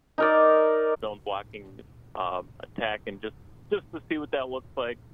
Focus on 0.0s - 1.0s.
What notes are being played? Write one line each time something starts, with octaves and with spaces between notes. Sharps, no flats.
D#4 A#4 D5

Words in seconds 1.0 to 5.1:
zone blocking um, attack, and just just to see what that looks like.